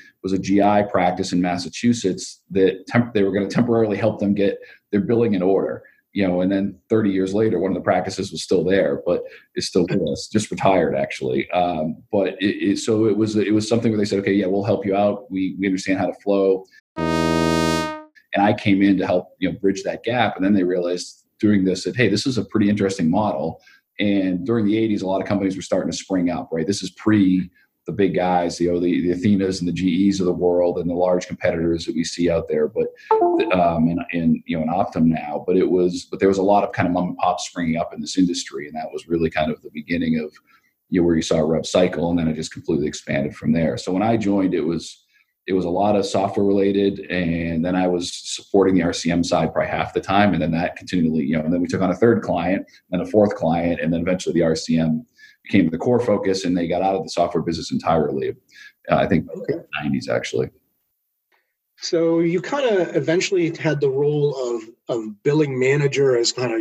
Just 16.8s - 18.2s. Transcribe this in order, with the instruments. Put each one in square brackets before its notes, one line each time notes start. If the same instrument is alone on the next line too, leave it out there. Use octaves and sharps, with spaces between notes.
[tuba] E2 [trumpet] D#4